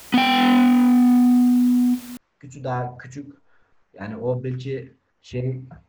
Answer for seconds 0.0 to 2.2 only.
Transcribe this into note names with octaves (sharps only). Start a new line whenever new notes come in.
B3 G5